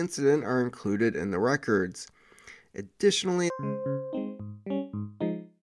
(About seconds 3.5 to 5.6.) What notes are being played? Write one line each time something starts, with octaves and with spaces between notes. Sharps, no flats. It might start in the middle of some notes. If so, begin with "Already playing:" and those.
Already playing: C5
C#3 G#3
C#3
G#3 C4 D#4
G#2
G3 C#4
G#2
F3 G#3 D#4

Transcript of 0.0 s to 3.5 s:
incident are included in the records. Additionally,